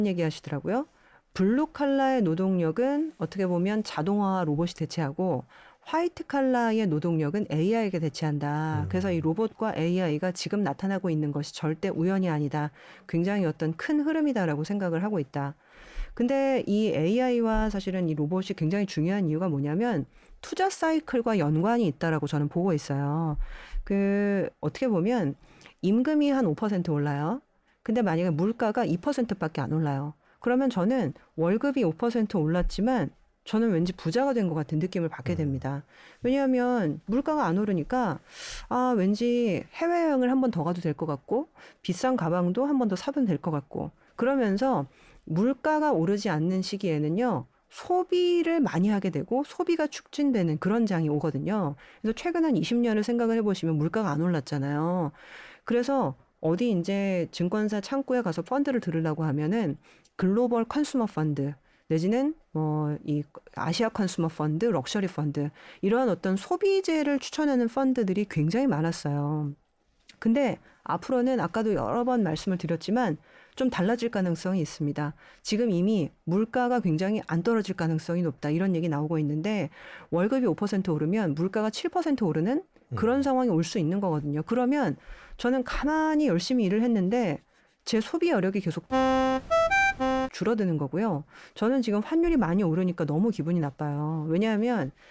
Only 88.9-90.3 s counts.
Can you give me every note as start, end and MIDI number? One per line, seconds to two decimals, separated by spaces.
88.92 89.37 60
89.51 89.66 76
89.71 89.90 79
90.00 90.25 60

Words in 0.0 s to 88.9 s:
얘기 하시더라고요. 블루 칼라의 노동력은 어떻게 보면 자동화와 로봇이 대체하고 화이트 칼라의 노동력은 AI에게 대체한다. 음. 그래서 이 로봇과 AI가 지금 나타나고 있는 것이 절대 우연이 아니다. 굉장히 어떤 큰 흐름이다라고 생각을 하고 있다. 근데 이 AI와 사실은 이 로봇이 굉장히 중요한 이유가 뭐냐면 투자 사이클과 연관이 있다라고 저는 보고 있어요. 그 어떻게 보면 임금이 한5% 올라요. 근데 만약에 물가가 2%밖에 안 올라요. 그러면 저는 월급이 5% 올랐지만 저는 왠지 부자가 된것 같은 느낌을 받게 음. 됩니다. 왜냐하면 물가가 안 오르니까 아 왠지 해외여행을 한번더 가도 될것 같고 비싼 가방도 한번더 사도 될것 같고 그러면서 물가가 오르지 않는 시기에는요. 소비를 많이 하게 되고 소비가 축진되는 그런 장이 오거든요. 그래서 최근 한 20년을 생각을 해보시면 물가가 안 올랐잖아요. 그래서 어디 이제 증권사 창구에 가서 펀드를 들으려고 하면은 global consumer 펀드 내지는 뭐이 아시아 consumer 펀드, 럭셔리 펀드 이러한 어떤 소비재를 추천하는 펀드들이 굉장히 많았어요. 근데 앞으로는 아까도 여러 번 말씀을 드렸지만 좀 달라질 가능성이 있습니다. 지금 이미 물가가 굉장히 안 떨어질 가능성이 높다. 이런 얘기 나오고 있는데 월급이 5% 오르면 물가가 7% 오르는 그런 음. 상황이 올수 있는 거거든요. 그러면 저는 가만히 열심히 일을 했는데 제 소비 여력이 계속